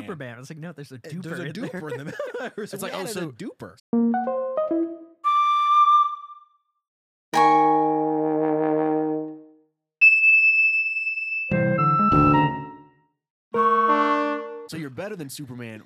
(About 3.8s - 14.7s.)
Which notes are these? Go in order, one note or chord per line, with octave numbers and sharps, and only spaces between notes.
A#3
F#5
C5
D#5
E4
D6
D#3 A#4 G#5 C#6
E7
A2 C3 E3 G3 C5
D3 E6
G#3
D#1 A1 D2 D3 D#3
C#3 A#5
A3 A#4 C#6
D4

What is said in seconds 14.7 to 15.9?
So you're better than Superman.